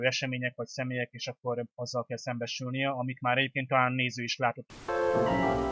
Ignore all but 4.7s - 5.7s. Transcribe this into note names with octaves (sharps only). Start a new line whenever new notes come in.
F4 A4 C5 C#5
A2 C3 F3 A3 A#3
B1 C#4 E5 A#5 B5
A#3 G4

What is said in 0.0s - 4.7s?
események vagy személyek, és akkor azzal kell szembesülnie, amit már egyébként talán néző is látott